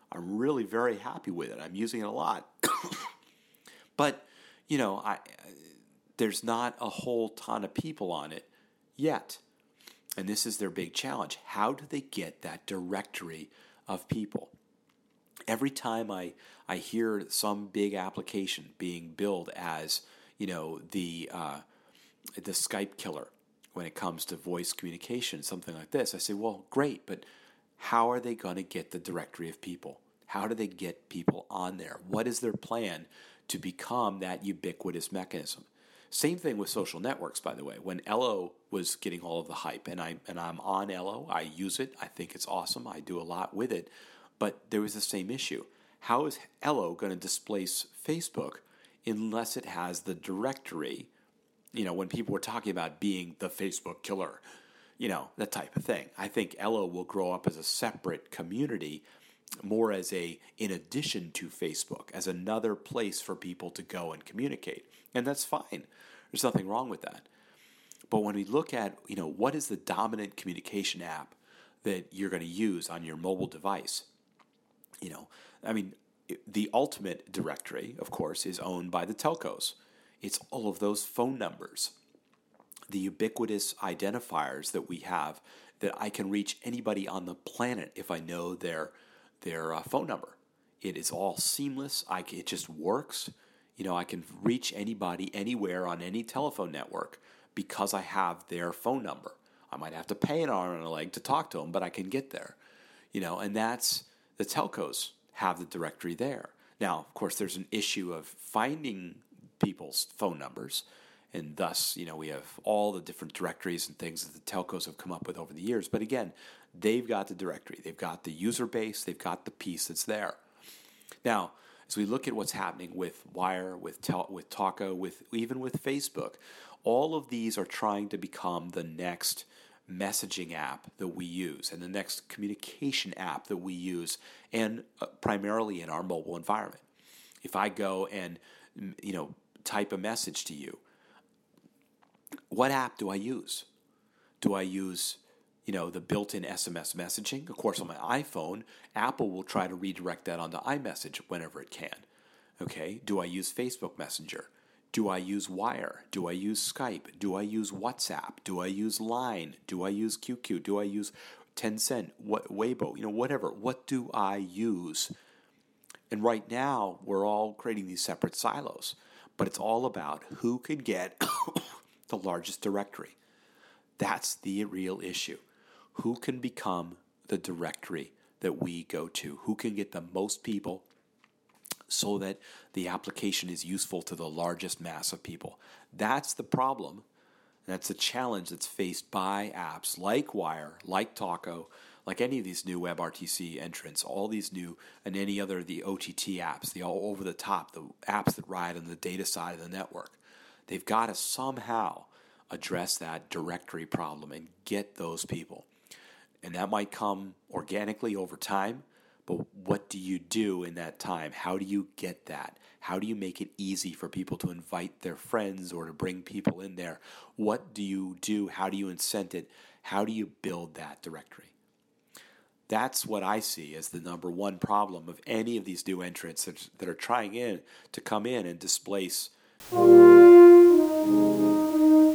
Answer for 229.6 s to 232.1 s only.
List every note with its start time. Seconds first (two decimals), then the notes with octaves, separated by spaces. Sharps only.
229.72 A#2 G3 F4
230.69 D#4
231.02 C3 F3 G#3 D#4
231.35 D#4
231.68 D#4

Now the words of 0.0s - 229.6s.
I'm really very happy with it. I'm using it a lot. but, you know, I there's not a whole ton of people on it yet. And this is their big challenge. How do they get that directory of people? Every time I, I hear some big application being billed as, you know, the, uh, the Skype killer when it comes to voice communication, something like this, I say, well, great, but how are they going to get the directory of people? How do they get people on there? What is their plan to become that ubiquitous mechanism? Same thing with social networks, by the way. When Ello was getting all of the hype, and I and I'm on Ello, I use it. I think it's awesome. I do a lot with it, but there was the same issue. How is Ello going to displace Facebook unless it has the directory? You know, when people were talking about being the Facebook killer, you know, that type of thing. I think Ello will grow up as a separate community, more as a, in addition to Facebook, as another place for people to go and communicate. And that's fine. There's nothing wrong with that. But when we look at, you know, what is the dominant communication app that you're going to use on your mobile device? You know, I mean, the ultimate directory, of course, is owned by the telcos. It's all of those phone numbers the ubiquitous identifiers that we have that I can reach anybody on the planet if I know their their uh, phone number. It is all seamless. I, it just works. You know, I can reach anybody anywhere on any telephone network because I have their phone number. I might have to pay an arm and a leg to talk to them, but I can get there. You know, and that's the telcos have the directory there. Now, of course, there's an issue of finding people's phone numbers and thus you know we have all the different directories and things that the telcos have come up with over the years. But again they've got the directory. They've got the user base. They've got the piece that's there. Now as we look at what's happening with wire with tel- with Talko with even with facebook all of these are trying to become the next messaging app that we use and the next communication app that we use and uh, primarily in our mobile environment if i go and you know type a message to you what app do I use? Do I use you know the built-in SMS messaging? Of course, on my iPhone, Apple will try to redirect that onto iMessage whenever it can. Okay, do I use Facebook Messenger? Do I use Wire? Do I use Skype? Do I use WhatsApp? Do I use Line? Do I use QQ? Do I use Tencent? What Weibo? You know, whatever. What do I use? And right now, we're all creating these separate silos, but it's all about who can get the largest directory. That's the real issue. Who can become the directory that we go to? Who can get the most people so that the application is useful to the largest mass of people? That's the problem. That's the challenge that's faced by apps like Wire, like Talko, like any of these new WebRTC entrants, all these new, and any other the OTT apps, the all over the top, the apps that ride on the data side of the network. They've got to somehow address that directory problem and get those people. And that might come organically over time, but what do you do in that time? How do you get that? How do you make it easy for people to invite their friends or to bring people in there? What do you do? How do you incent it? How do you build that directory? That's what I see as the number one problem of any of these new entrants that are trying in to come in and displace